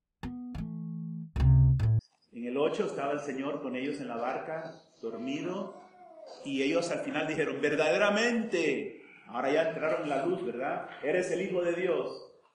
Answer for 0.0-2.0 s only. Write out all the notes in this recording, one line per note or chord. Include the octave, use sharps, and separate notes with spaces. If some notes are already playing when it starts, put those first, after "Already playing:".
B3
E3 A3
C#2 C3
A2 E4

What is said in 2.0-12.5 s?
En el 8 estaba el Señor con ellos en la barca, dormido, y ellos al final dijeron, verdaderamente Ahora ya entraron en la luz, ¿verdad? Eres el Hijo de Dios.